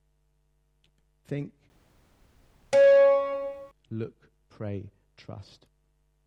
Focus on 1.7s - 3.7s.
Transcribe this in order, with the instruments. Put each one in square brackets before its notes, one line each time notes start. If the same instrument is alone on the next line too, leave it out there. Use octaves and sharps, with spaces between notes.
[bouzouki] C#4